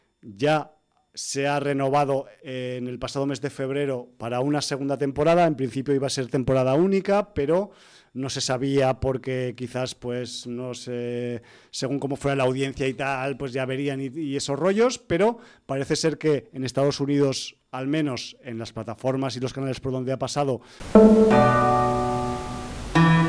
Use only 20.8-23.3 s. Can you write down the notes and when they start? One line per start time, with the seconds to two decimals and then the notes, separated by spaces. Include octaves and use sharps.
20.95 G#3 A3 A4
21.31 B2 D5
22.95 E3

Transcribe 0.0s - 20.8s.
ya se ha renovado eh, en el pasado mes de febrero para una segunda temporada. En principio iba a ser temporada única, pero no se sabía porque quizás, pues, no sé, según cómo fuera la audiencia y tal, pues ya verían y, esos rollos. Pero parece ser que en Estados Unidos, al menos en las plataformas y los canales por donde ha pasado,